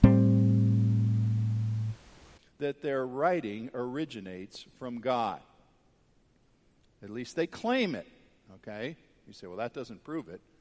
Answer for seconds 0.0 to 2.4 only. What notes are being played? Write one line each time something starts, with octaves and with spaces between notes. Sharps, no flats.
A2 G3 C4